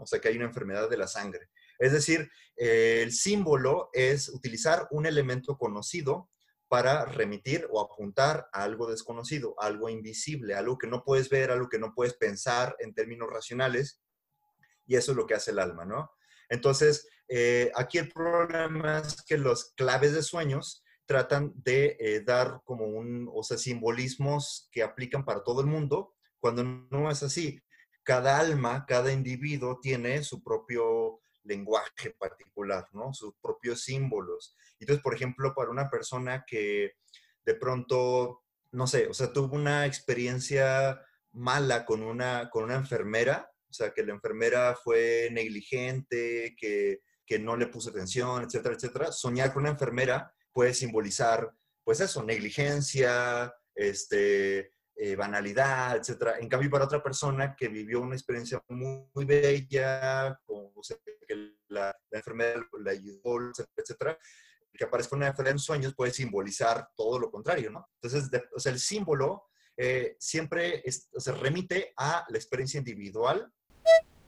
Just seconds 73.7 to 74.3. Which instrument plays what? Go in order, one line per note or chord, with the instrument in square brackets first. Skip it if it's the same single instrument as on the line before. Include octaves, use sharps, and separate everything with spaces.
[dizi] E5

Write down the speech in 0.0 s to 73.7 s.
O sea, que hay una enfermedad de la sangre. Es decir, eh, el símbolo es utilizar un elemento conocido para remitir o apuntar a algo desconocido, algo invisible, algo que no puedes ver, algo que no puedes pensar en términos racionales. Y eso es lo que hace el alma, ¿no? Entonces, eh, aquí el problema es que los claves de sueños tratan de eh, dar como un, o sea, simbolismos que aplican para todo el mundo, cuando no es así. Cada alma, cada individuo tiene su propio lenguaje particular, ¿no? Sus propios símbolos. Entonces, por ejemplo, para una persona que de pronto, no sé, o sea, tuvo una experiencia mala con una, con una enfermera, o sea, que la enfermera fue negligente, que, que no le puso atención, etcétera, etcétera, soñar con una enfermera puede simbolizar, pues eso, negligencia, este, eh, banalidad, etc. En cambio, para otra persona que vivió una experiencia muy, bella, como que la, enfermedad la ayudó, etcétera, que aparezca una enfermedad en sueños puede simbolizar todo lo contrario, ¿no? Entonces, o sea, el símbolo eh, siempre se remite a la experiencia individual,